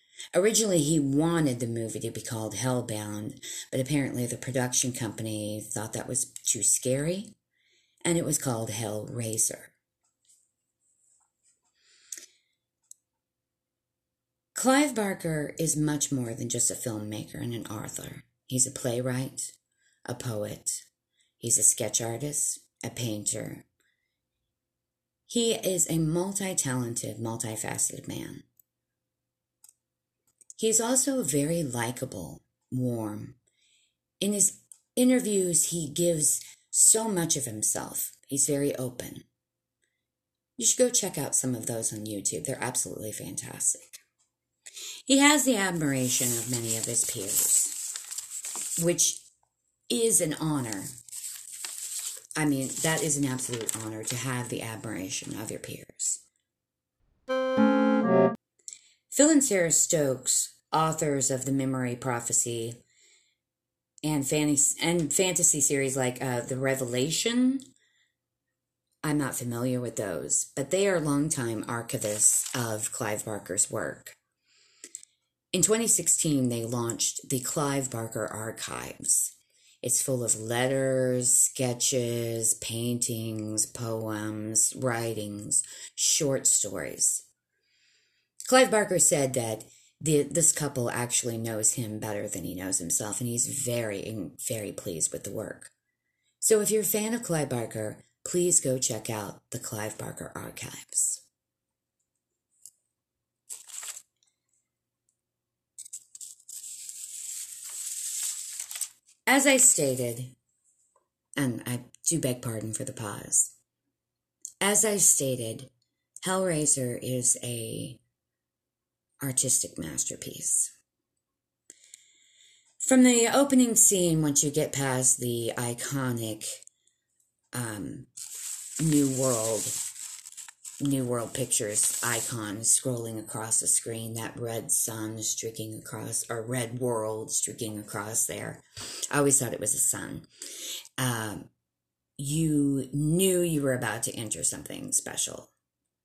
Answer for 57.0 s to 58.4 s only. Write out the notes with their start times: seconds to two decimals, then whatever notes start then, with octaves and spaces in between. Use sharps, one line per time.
57.29 C4
57.57 A3 C#4
58.02 C3 F#3 A#3